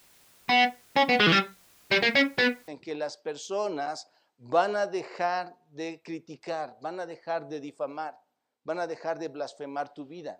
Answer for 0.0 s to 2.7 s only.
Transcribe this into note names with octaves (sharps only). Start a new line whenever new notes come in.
B3
C#4
B3
G#3
E3
G3
G3
A#3
C#4
B3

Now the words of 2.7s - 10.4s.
en que las personas van a dejar de criticar, van a dejar de difamar, van a dejar de blasfemar tu vida,